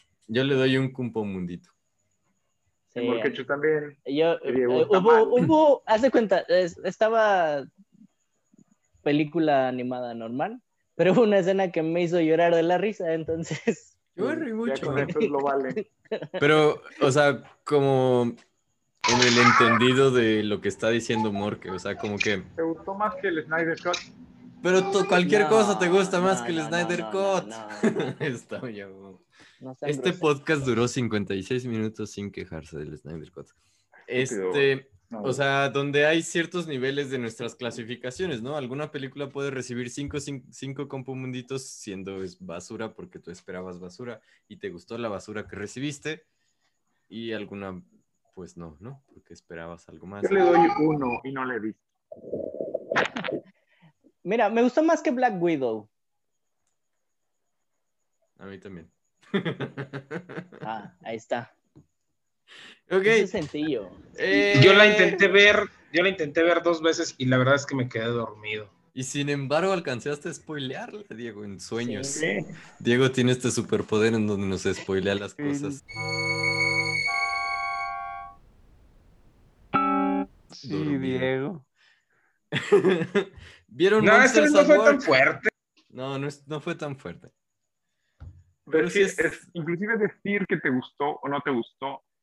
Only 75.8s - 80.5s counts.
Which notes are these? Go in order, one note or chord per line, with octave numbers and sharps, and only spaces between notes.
A2 D#3 C#7
F5 G5 C#6
G3 C#4 E6